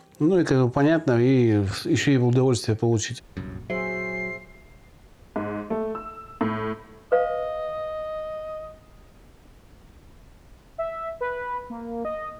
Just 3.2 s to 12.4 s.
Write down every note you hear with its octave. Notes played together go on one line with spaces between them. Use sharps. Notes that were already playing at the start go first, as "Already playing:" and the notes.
G1 C2 F#2 A#2
F#3 G#4 C5 E5 C7
G#2
A3
E6
A2
B4 D#5 F5
E5
B4
A#3
D#5